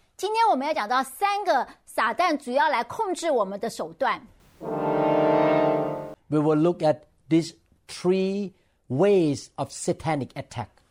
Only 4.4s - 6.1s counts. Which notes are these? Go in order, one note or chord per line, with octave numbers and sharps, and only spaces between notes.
D3 D#3 F3 G3 A3 D#4